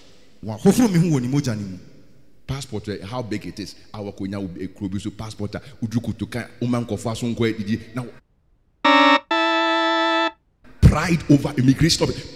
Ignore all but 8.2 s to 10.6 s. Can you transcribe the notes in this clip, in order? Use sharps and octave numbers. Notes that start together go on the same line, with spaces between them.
C#4 D4 A#5 E6
E4 A5